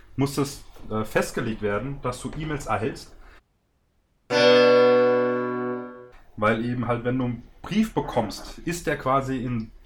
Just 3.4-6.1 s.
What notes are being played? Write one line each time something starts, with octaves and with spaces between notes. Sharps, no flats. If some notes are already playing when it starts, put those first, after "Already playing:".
B2 B3 D4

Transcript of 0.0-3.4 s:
muss das äh, festgelegt werden, dass du E-Mails erhältst,